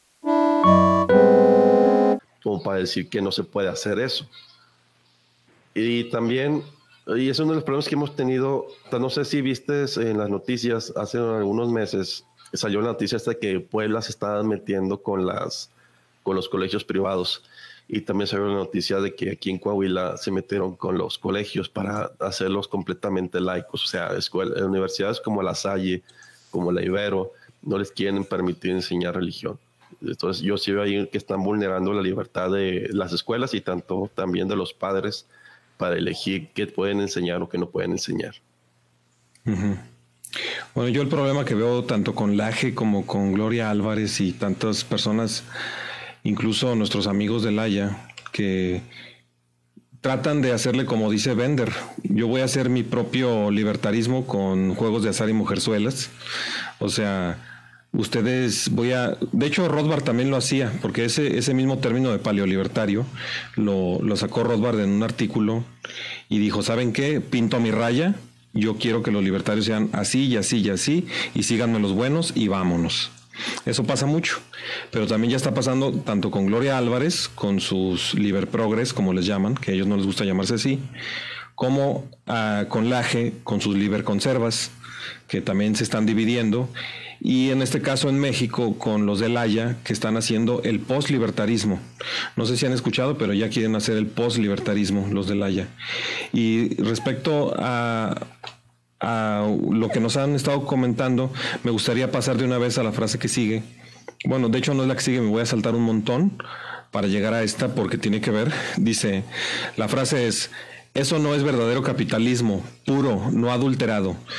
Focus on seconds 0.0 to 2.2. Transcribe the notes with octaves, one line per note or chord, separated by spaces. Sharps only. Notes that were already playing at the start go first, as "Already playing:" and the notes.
D4 E4
F#2 E4 D5 D#5 C#6
A2 G3 G#3 B3 C4 B4
C#4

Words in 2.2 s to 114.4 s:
como para decir que no se puede hacer eso. Y también, y es uno de los problemas que hemos tenido, no sé si viste en las noticias, hace algunos meses salió la noticia de que Puebla se estaba metiendo con, las, con los colegios privados. Y también salió la noticia de que aquí en Coahuila se metieron con los colegios para hacerlos completamente laicos. O sea, universidades como la Salle, como la Ibero, no les quieren permitir enseñar religión. Entonces yo sí veo ahí que están vulnerando la libertad de las escuelas y tanto también de los padres para elegir qué pueden enseñar o qué no pueden enseñar. Bueno, yo el problema que veo tanto con Laje como con Gloria Álvarez y tantas personas, incluso nuestros amigos de Laia, que tratan de hacerle como dice Bender. Yo voy a hacer mi propio libertarismo con juegos de azar y mujerzuelas. O sea, Ustedes voy a. De hecho, Rothbard también lo hacía, porque ese, ese mismo término de paleolibertario lo, lo sacó Rothbard en un artículo y dijo: ¿Saben qué? Pinto mi raya. Yo quiero que los libertarios sean así y así y así, y síganme los buenos y vámonos. Eso pasa mucho, pero también ya está pasando tanto con Gloria Álvarez, con sus Liber Progress, como les llaman, que a ellos no les gusta llamarse así, como uh, con Laje, con sus Liber Conservas, que también se están dividiendo y en este caso en México con los del Haya que están haciendo el post-libertarismo. No sé si han escuchado, pero ya quieren hacer el post-libertarismo los del Haya. Y respecto a, a lo que nos han estado comentando, me gustaría pasar de una vez a la frase que sigue. Bueno, de hecho no es la que sigue, me voy a saltar un montón para llegar a esta porque tiene que ver. Dice, la frase es, eso no es verdadero capitalismo, puro, no adulterado.